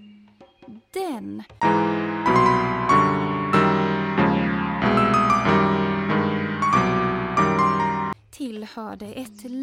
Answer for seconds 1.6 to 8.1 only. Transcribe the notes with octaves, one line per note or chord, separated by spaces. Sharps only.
G#2 E3 G#3 A#5
C2 B2 F#3 B5
C6
B5
F#2 D3 G3 C#6
F#2 D#3 G3 E6
D#2 C#3 F3 G#3
C2 B2 G#3
E6
D#6
D6
F#2 D#3 G3
G2 D#3 G#3
C#6
C2 B2 F#3 D6
F#2 D#3 G3 D6
C6
A#5